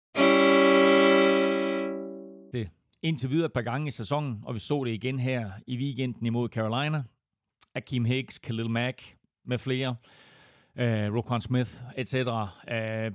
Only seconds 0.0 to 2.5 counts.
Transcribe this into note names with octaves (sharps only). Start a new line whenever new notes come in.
G3 C#4 E4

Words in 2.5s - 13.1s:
det indtil videre et par gange i sæsonen, og vi så det igen her i weekenden imod Carolina. Akeem Hicks, Khalil Mack med flere øh, Roquan Smith, etc., øh,